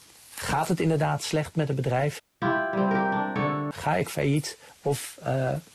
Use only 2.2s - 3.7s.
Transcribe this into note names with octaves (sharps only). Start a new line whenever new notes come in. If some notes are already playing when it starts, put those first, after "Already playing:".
E4 F4 G4
G3 C4
G4 A#4
D4
D3 D4 A4 C#5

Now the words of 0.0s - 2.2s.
gaat het inderdaad slecht met het bedrijf?